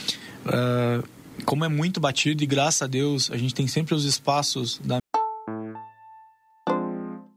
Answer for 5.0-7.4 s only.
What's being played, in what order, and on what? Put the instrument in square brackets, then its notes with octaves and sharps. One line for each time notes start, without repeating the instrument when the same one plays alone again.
[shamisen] A4
[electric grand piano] A2
A5
[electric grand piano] F3 G#3 C4 [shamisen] D4 C5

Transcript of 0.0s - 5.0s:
Uh, como é muito batido e graças a Deus a gente tem sempre os espaços da